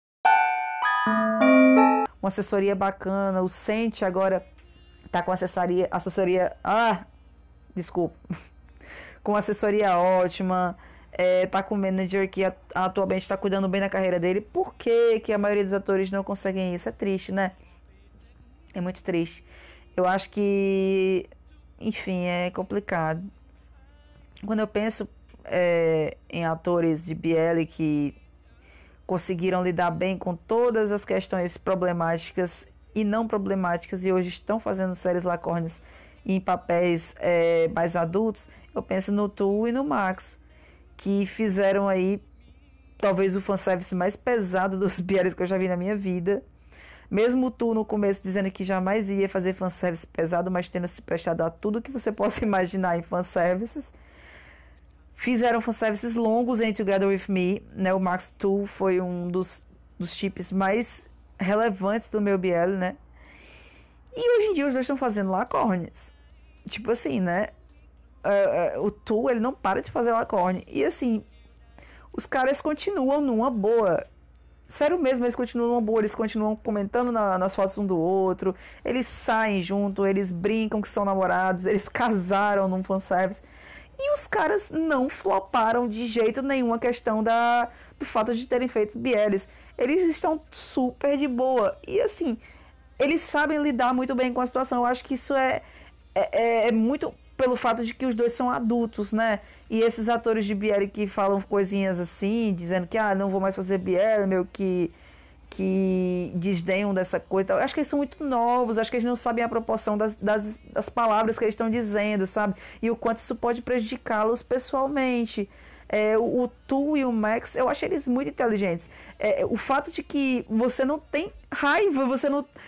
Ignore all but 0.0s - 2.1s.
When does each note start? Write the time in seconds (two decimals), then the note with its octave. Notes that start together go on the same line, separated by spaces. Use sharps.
0.25 F#5 G5 A5 F#6
0.82 B5 D#6 G#6 A6
1.06 A3
1.41 C4 D#5 D7
1.76 A4 G#5 A5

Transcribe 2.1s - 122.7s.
uma assessoria bacana. O Sente agora tá com assessoria, assessoria, ah, desculpa, com assessoria ótima, é, tá com um manager que atualmente está cuidando bem da carreira dele. Por que, que a maioria dos atores não conseguem isso? É triste, né? É muito triste. Eu acho que, enfim, é complicado. Quando eu penso é, em atores de BL que conseguiram lidar bem com todas as questões problemáticas e não problemáticas e hoje estão fazendo séries lacornes em papéis é, mais adultos, eu penso no Tu e no Max, que fizeram aí talvez o fanservice mais pesado dos BLs que eu já vi na minha vida. Mesmo tu no começo dizendo que jamais ia fazer fanservice pesado, mas tendo se prestado a tudo que você possa imaginar em fanservices. Fizeram fanservices longos em Together With Me, né? O Max 2 foi um dos, dos chips mais relevantes do meu BL, né? E hoje em dia os dois estão fazendo lacornes. Tipo assim, né? Uh, uh, o Tu, ele não para de fazer lacorne. E assim, os caras continuam numa boa. Sério mesmo, eles continuam numa boa, eles continuam comentando na, nas fotos um do outro, eles saem junto, eles brincam que são namorados, eles casaram num fanservice. E os caras não floparam de jeito nenhum a questão da, do fato de terem feito BLs. Eles estão super de boa. E assim, eles sabem lidar muito bem com a situação. Eu acho que isso é, é, é, é muito pelo fato de que os dois são adultos, né? E esses atores de BL que falam coisinhas assim, dizendo que ah, não vou mais fazer BL, meu que que desdenham dessa coisa. Acho que eles são muito novos, acho que eles não sabem a proporção das, das, das palavras que eles estão dizendo, sabe? E o quanto isso pode prejudicá-los pessoalmente. É, o, o Tu e o Max, eu acho eles muito inteligentes. É, o fato de que você não tem raiva, você não.